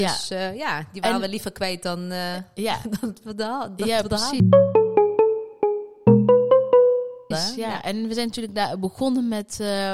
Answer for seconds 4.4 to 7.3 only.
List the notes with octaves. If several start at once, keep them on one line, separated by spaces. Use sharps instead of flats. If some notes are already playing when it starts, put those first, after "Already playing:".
Already playing: A2 F#3
C#5
A4
G#4
A4
G#4
B2 G#3 A#4
B4
C5
B4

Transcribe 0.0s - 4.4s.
Ja. Dus eh, ja, die waren En- we liever kwijt dan Ja, dat we da- dat ja, we precies.